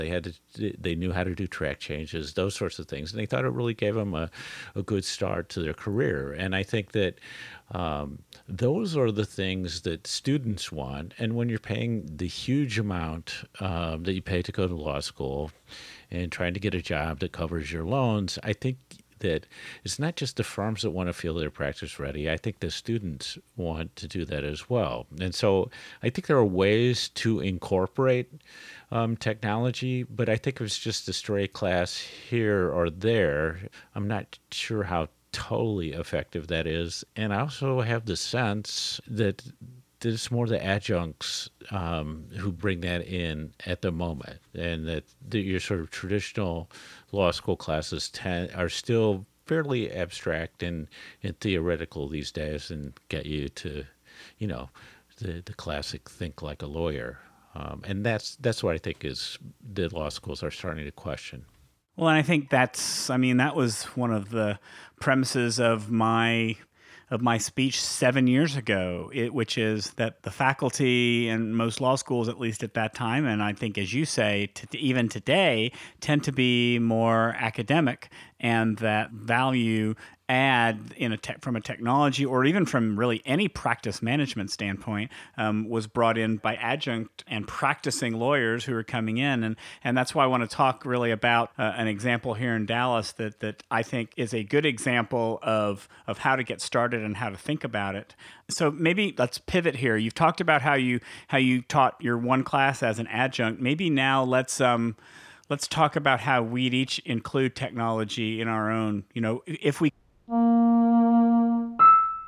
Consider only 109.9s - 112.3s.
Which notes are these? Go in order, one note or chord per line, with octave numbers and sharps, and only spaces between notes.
A#3
E6 C7